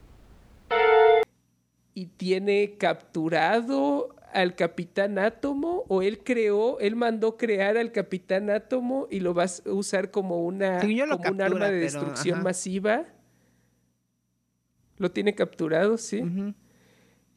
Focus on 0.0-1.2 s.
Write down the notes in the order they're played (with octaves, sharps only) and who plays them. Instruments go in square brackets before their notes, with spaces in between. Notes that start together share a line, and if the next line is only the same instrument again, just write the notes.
[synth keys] A4 A#4 F#5 [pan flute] F5